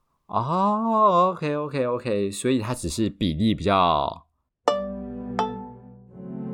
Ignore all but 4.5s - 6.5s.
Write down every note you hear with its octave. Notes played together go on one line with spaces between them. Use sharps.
B1 B2 G3 B3 D5
A4
E2 C#3 F#3 A3 C4